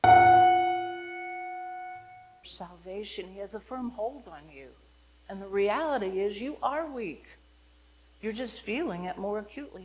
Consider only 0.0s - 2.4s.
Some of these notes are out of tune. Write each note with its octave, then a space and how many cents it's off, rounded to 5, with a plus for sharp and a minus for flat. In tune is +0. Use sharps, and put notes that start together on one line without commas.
F4 +0 F#5 -15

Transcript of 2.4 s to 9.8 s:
salvation, he has a firm hold on you. And the reality is, you are weak. You're just feeling it more acutely